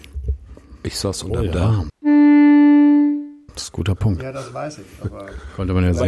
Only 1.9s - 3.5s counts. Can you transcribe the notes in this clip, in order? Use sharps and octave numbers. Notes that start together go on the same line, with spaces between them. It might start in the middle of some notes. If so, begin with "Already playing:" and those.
D4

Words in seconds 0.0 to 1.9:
Ich saß unter oh, ja, da.